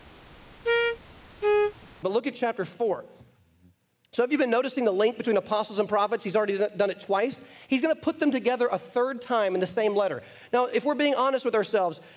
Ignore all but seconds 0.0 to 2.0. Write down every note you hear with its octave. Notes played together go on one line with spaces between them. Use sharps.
A#4
G#4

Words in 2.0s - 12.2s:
But look at chapter 4. So, have you been noticing the link between apostles and prophets? He's already done it twice. He's going to put them together a third time in the same letter. Now, if we're being honest with ourselves,